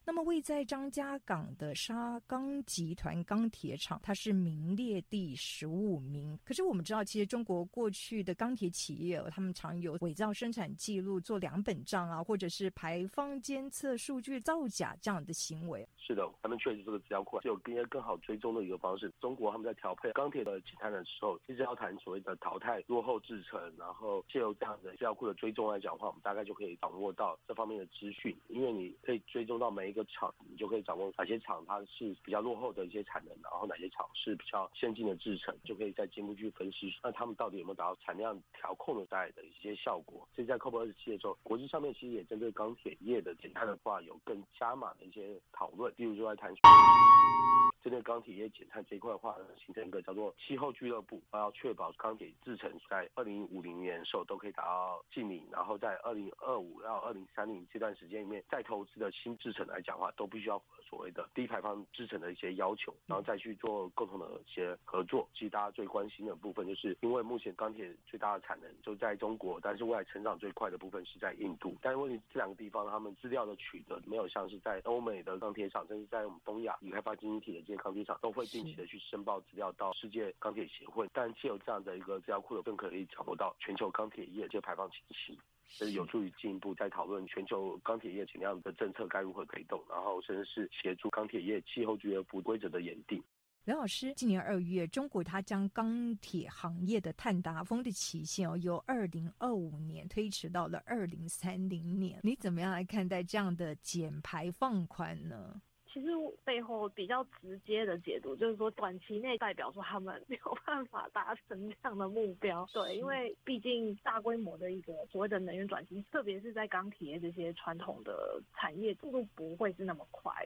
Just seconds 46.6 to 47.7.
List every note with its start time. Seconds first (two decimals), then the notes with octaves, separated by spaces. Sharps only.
46.64 A#5 C#6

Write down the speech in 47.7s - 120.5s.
针对钢铁业减碳这一块的话，形成一个叫做气候俱乐部，要确保钢铁制成在二零五零年的时候都可以达到净零，然后在二零二五到二零三零这段时间里面，再投资的新制成来讲的话，都必须要符合所谓的低排放制成的一些要求，然后再去做共同的一些合作。其实大家最关心的部分，就是因为目前钢铁最大的产能就在中国，但是未来成长最快的部分是在印度。但是问题这两个地方，他们资料的取得没有像是在欧美的钢铁厂，甚至在我们东亚已开发经济体的。钢铁厂都会定期的去申报资料到世界钢铁协会，但既有这样的一个资料库，更可以掌握到全球钢铁业这个排放情形，这是有助于进一步在讨论全球钢铁业怎样的政策该如何推动，然后甚至是协助钢铁业气候俱乐部规则的演定。刘老师，今年二月，中国它将钢铁行业的碳达峰的期限哦，由二零二五年推迟到了二零三零年，你怎么样来看待这样的减排放宽呢？其实背后比较直接的解读就是说，短期内代表说他们没有办法达成这样的目标。对，因为毕竟大规模的一个所谓的能源转型，特别是在钢铁这些传统的产业，速度不会是那么快。